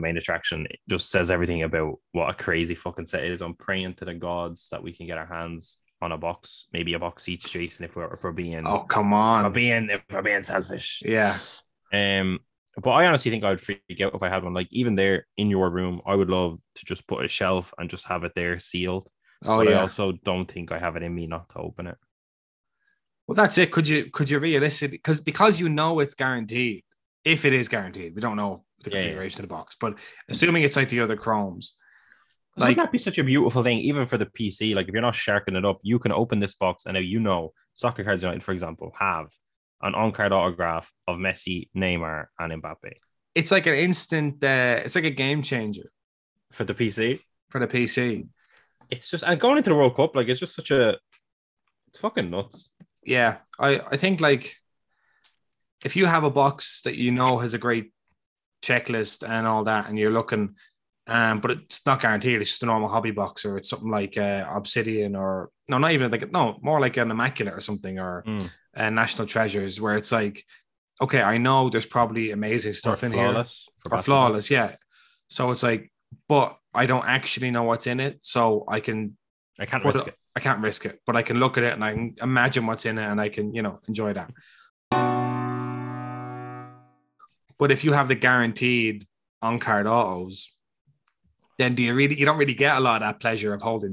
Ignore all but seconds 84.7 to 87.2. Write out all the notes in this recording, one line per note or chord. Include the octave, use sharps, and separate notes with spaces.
B2 D4 F#4 D5 A5 C6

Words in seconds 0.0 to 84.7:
main attraction. It just says everything about what a crazy fucking set is. I'm praying to the gods that we can get our hands on a box, maybe a box each, Jason, if we're if we're being Oh come if on. being if we're being selfish. Yeah. Um, but I honestly think I would freak out if I had one. Like even there in your room, I would love to just put a shelf and just have it there sealed. Oh but I also don't think I have it in me not to open it. Well, that's it. Could you could you realistically because because you know it's guaranteed. If it is guaranteed, we don't know the Yeah, yeah. configuration of the box, but assuming it's like the other chromes, Like, Like- Wouldn't that be such a beautiful thing, even for the PC? Like, if you're not sharking it up, you can open this box and now you know Soccer Cards United, for example, have an on-card autograph of Messi, Neymar, and Mbappe it's like an instant. Uh, it's like a game changer for the PC. for the PC. It's just and going into the World Cup, like it's just such a, it's fucking nuts. Yeah, I I think like if you have a box that you know has a great checklist and all that, and you're looking, um, but it's not guaranteed. It's just a normal hobby box, or it's something like uh, Obsidian, or no, not even like no, more like an Immaculate or something, or Mm. uh, National Treasures, where it's like, okay, I know there's probably amazing stuff Or in here, flawless for or flawless, yeah. So it's like, but I don't actually know what's in it, so I can I can't put risk it-. I can't risk it, but I can look at it and I can imagine what's in it and I can, you know, enjoy that.